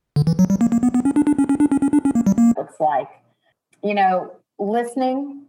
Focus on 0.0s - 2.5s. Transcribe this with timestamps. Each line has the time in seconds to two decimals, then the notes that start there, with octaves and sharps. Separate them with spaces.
0.16 D3
0.27 E3
0.39 F#3
0.50 G3
0.61 A#3
0.72 A#3
0.83 B3
0.94 B3
1.05 C#4
1.16 D4
1.27 D4
1.39 C#4
1.49 C#4
1.60 D4
1.72 C#4
1.82 C#4
1.93 D4
2.05 C#4
2.15 A#3
2.26 G3
2.38 A#3